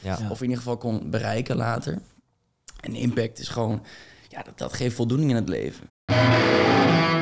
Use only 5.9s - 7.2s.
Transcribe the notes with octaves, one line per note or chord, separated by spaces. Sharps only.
A#2 C4 D#5
E4 F#4 A4 B4
A2 F#3 A3 B3 C#4 G4
E3